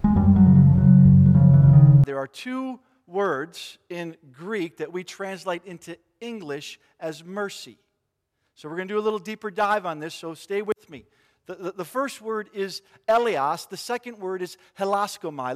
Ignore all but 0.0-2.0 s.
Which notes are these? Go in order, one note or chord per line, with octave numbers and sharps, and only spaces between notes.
G#3
F#2 G3
F#3
C#3
F#3
F3
C#3 F#3
F#2
F#3
C#3 F3
E3
C#3
E3
D#3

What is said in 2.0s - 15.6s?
There are two words in Greek that we translate into English as mercy. So we're going to do a little deeper dive on this, so stay with me. The, the, the first word is eleos, the second word is hilaskomai.